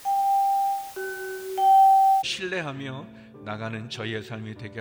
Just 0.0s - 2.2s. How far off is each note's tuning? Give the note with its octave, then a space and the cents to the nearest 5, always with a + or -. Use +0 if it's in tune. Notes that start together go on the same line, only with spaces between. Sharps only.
G5 +10
F#4 +40
G5 -20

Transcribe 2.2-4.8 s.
신뢰하며 나가는 저희의 삶이 되게